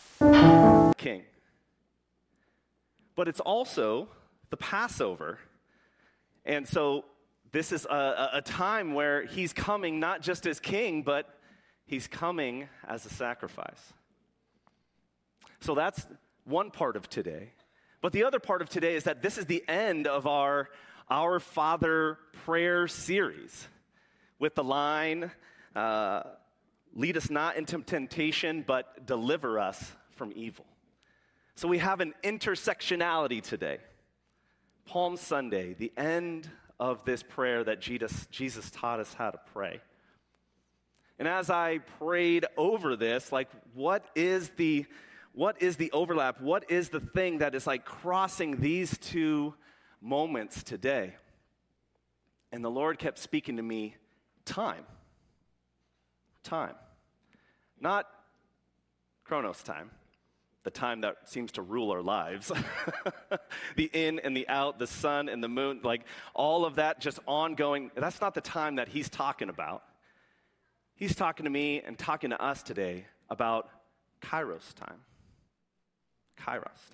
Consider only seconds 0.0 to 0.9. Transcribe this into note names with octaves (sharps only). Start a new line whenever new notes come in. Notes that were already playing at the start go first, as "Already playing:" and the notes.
D4
E3
A3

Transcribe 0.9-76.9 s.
king but it's also the Passover. And so this is a, a, time where he's coming not just as king, but he's coming as a sacrifice. So that's one part of today. But the other part of today is that this is the end of our Our Father prayer series with the line, uh, Lead us not into temptation, but deliver us from evil. So we have an intersectionality today. Palm Sunday, the end of this prayer that Jesus, Jesus taught us how to pray. And as I prayed over this, like, what is the what is the overlap? What is the thing that is like crossing these two moments today? And the Lord kept speaking to me time. Time. Not Chronos time the time that seems to rule our lives the in and the out, the sun and the moon, like all of that just ongoing. That's not the time that he's talking about. He's talking to me and talking to us today about Kairos time. Kairos